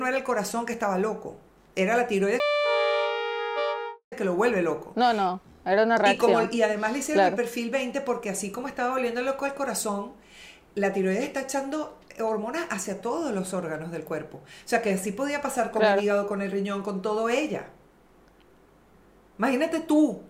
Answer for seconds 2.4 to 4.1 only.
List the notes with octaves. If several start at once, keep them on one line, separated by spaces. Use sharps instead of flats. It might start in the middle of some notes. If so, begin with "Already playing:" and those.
Already playing: D5
G#4 A#4
D5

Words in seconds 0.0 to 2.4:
no era el corazón que estaba loco. Era la tiroides